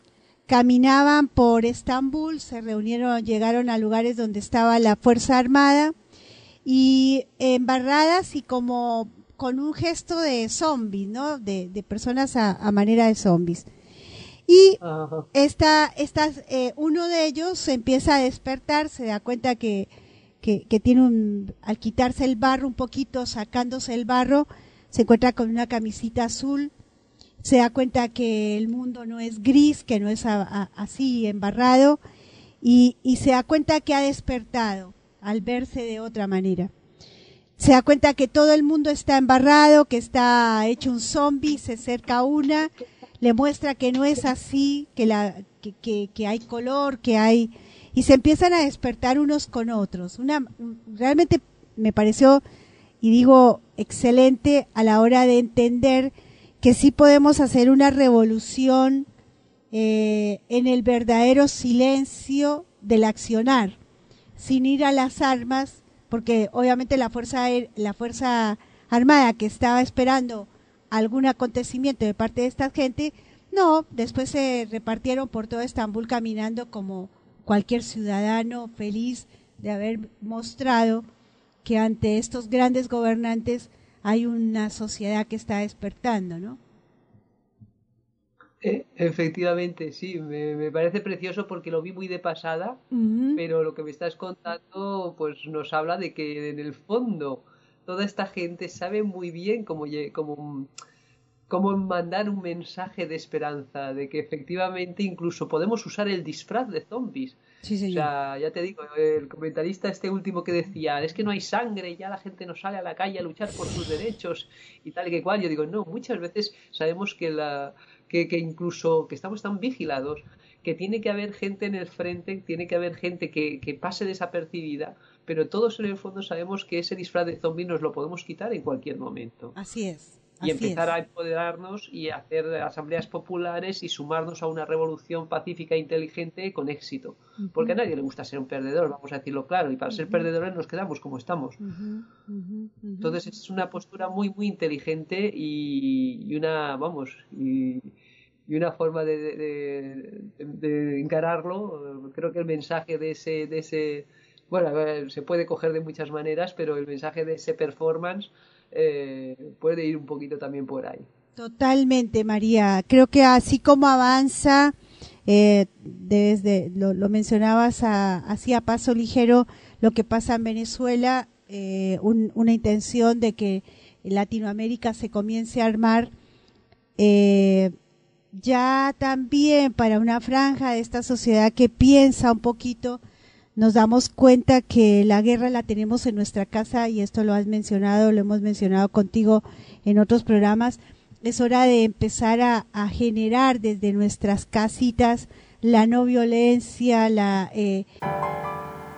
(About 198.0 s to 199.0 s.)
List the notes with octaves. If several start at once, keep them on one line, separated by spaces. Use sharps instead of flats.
F1 D#2 D3 G3 G5 B5
G#5 C6
B5 D6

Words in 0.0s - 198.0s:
caminaban por Estambul, se reunieron, llegaron a lugares donde estaba la Fuerza Armada y embarradas y como con un gesto de zombies, ¿no? De, de personas a, a manera de zombies. Y esta, estas, eh, uno de ellos se empieza a despertar, se da cuenta que, que, que tiene un, al quitarse el barro un poquito, sacándose el barro, se encuentra con una camisita azul, se da cuenta que el mundo no es gris, que no es a- a- así embarrado, y, y se da cuenta que ha despertado al verse de otra manera. Se da cuenta que todo el mundo está embarrado, que está hecho un zombie, se acerca una, le muestra que no es así, que, la, que, que, que hay color, que hay... Y se empiezan a despertar unos con otros. Una, realmente me pareció, y digo, excelente a la hora de entender que sí podemos hacer una revolución eh, en el verdadero silencio del accionar, sin ir a las armas, porque obviamente la fuerza la fuerza armada que estaba esperando algún acontecimiento de parte de esta gente, no, después se repartieron por todo Estambul caminando como cualquier ciudadano feliz de haber mostrado que ante estos grandes gobernantes hay una sociedad que está despertando, ¿no? Efectivamente, sí, me, me parece precioso porque lo vi muy de pasada, pero lo que me estás contando pues nos habla de que en el fondo toda esta gente sabe muy bien cómo, cómo, cómo mandar un mensaje de esperanza, de que efectivamente incluso podemos usar el disfraz de zombies. Sí, O sea, ya te digo, el comentarista este último que decía, es que no hay sangre, ya la gente no sale a la calle a luchar por sus derechos y tal y que cual. Yo digo, no, muchas veces sabemos que la que, incluso que estamos tan vigilados que tiene que haber gente en el frente, tiene que haber gente que, que pase desapercibida, pero todos en el fondo sabemos que ese disfraz de zombie nos lo podemos quitar en cualquier momento Así es. Y así empezar es. a empoderarnos y hacer asambleas populares y sumarnos a una revolución pacífica e inteligente con éxito. Porque a nadie le gusta ser un perdedor, vamos a decirlo claro, y para ser perdedores nos quedamos como estamos. Entonces es una postura muy, muy inteligente y, y una, vamos, y, y una forma de, de- de- de encararlo. Creo que el mensaje de ese, de ese, bueno, se puede coger de muchas maneras, pero el mensaje de ese performance eh, puede ir un poquito también por ahí. Totalmente, María. Creo que así como avanza, eh, desde lo, lo mencionabas así a paso ligero, lo que pasa en Venezuela, eh, un- una intención de que Latinoamérica se comience a armar ya también para una franja de esta sociedad que piensa un poquito, nos damos cuenta que la guerra la tenemos en nuestra casa y esto lo has mencionado, lo hemos mencionado contigo en otros programas. Es hora de empezar a, generar desde nuestras casitas la no violencia, la, eh,